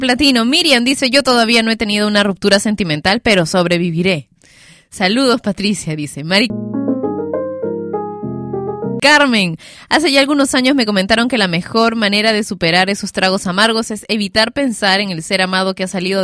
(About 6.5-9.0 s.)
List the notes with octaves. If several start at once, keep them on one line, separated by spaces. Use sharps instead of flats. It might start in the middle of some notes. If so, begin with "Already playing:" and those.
Already playing: A#2 G#3
C#4
C4
G2 D#3 G3 G#4
A#4
C5
G#2 F3 G#3 A#4
G#4
F2 C3 F3 G#3
G4
G#4
C3 G3 A#3 A#4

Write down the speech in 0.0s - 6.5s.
Latino. Miriam dice, yo todavía no he tenido una ruptura sentimental, pero sobreviviré. Saludos, Patricia, dice. Mari